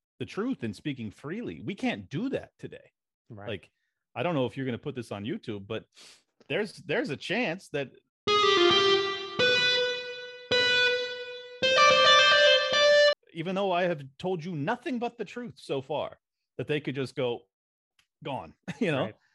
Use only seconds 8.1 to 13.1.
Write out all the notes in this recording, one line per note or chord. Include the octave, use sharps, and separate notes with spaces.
G#4
G4
F4
G4
B4
B4
C5
D5
C5
D5
C5
D5
C5
D5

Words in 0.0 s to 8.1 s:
the truth and speaking freely we can't do that today right. like i don't know if you're going to put this on youtube but there's there's a chance that